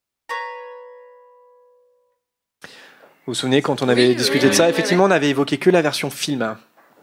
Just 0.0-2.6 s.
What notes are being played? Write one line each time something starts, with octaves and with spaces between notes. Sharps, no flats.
B4 C#5 A#5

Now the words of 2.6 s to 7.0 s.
Vous vous souvenez quand on avait Oui, discuté oui, de ça? oui, Effectivement, on avait évoqué que la version film.